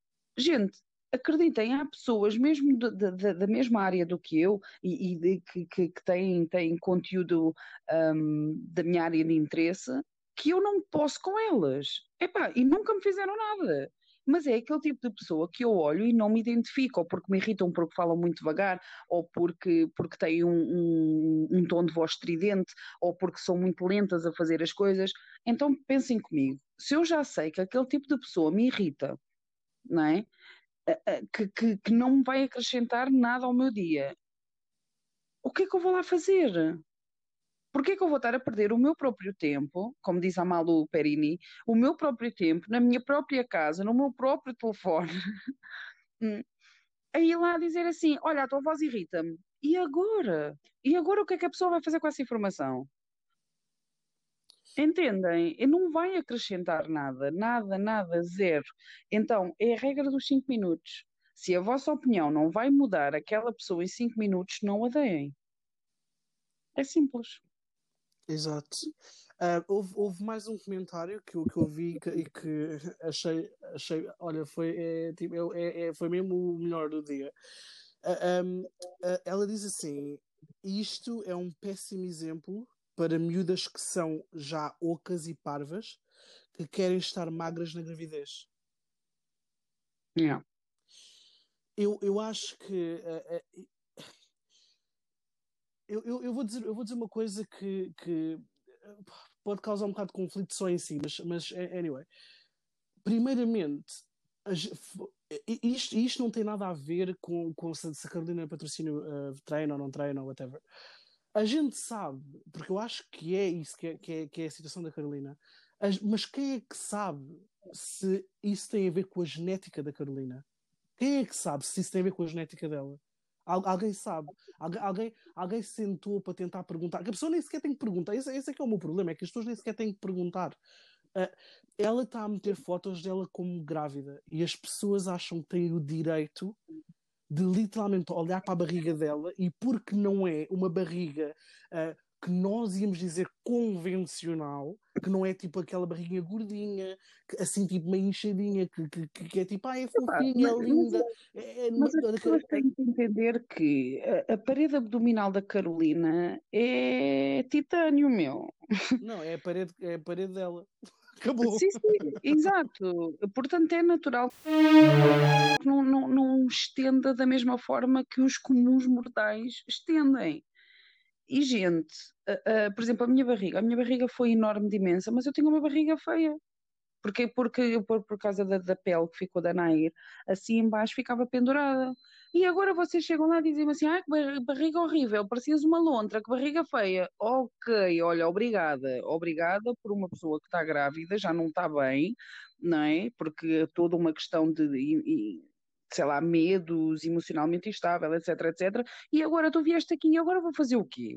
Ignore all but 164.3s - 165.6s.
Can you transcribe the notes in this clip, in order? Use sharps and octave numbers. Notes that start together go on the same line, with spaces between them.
D#4
D3
G#5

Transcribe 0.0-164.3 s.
Gente, acreditem, há pessoas mesmo da, da, da mesma área do que eu e, e de, que, que, que, têm, têm conteúdo um, da minha área de interesse que eu não posso com elas. Epá, e nunca me fizeram nada. Mas é aquele tipo de pessoa que eu olho e não me identifico, ou porque me irritam porque falam muito devagar, ou porque, porque têm um, um, um tom de voz estridente, ou porque são muito lentas a fazer as coisas. Então pensem comigo, se eu já sei que aquele tipo de pessoa me irrita, não é? Que, que, que não me vai acrescentar nada ao meu dia, o que é que eu vou lá fazer? Porquê é que eu vou estar a perder o meu próprio tempo, como diz a Malu Perini, o meu próprio tempo, na minha própria casa, no meu próprio telefone, hum, a ir lá dizer assim: Olha, a tua voz irrita-me. E agora? E agora o que é que a pessoa vai fazer com essa informação? Entendem? E não vai acrescentar nada, nada, nada, zero. Então, é a regra dos 5 minutos. Se a vossa opinião não vai mudar aquela pessoa em 5 minutos, não a deem. É simples. Exato. Uh, houve, houve, mais um comentário que, que eu vi e que, que, achei, achei, olha, foi, é, tipo, é, é, foi mesmo o melhor do dia. Uh, um, uh, ela diz assim: Isto é um péssimo exemplo para miúdas que são já ocas e parvas que querem estar magras na gravidez. Yeah. Eu, eu acho que uh, uh, eu, eu, eu, vou dizer, eu vou dizer uma coisa que, que pode causar um bocado de conflito só em si, mas, mas anyway. Primeiramente, isto, isto não tem nada a ver com, com se a Carolina Patrocínio uh, treina ou não treina ou whatever a gente sabe, porque eu acho que é isso que é, que é, que é a situação da Carolina, As- mas quem é que sabe se isso tem a ver com a genética da Carolina? Quem é que sabe se isso tem a ver com a genética dela? Al- alguém sabe? Algu- alguém, alguém sentou para tentar perguntar? A pessoa nem sequer tem que perguntar. Esse, esse é que é o meu problema, é que as pessoas nem sequer têm que perguntar. Ah, ela está a meter fotos dela como grávida e as pessoas acham que têm o direito de literalmente olhar para a barriga dela e porque não é uma barriga ah, que nós íamos dizer convencional, que não é tipo aquela barriguinha gordinha, que, assim tipo meio inchadinha, que, que, que- é tipo, ah, é fofinha, é mas- linda. É, é- Mas as pessoas têm que entender que a, a parede abdominal da Carolina é titânio, meu. não, é a parede, é a parede dela. Acabou. Sim, sim, exato. Portanto, é natural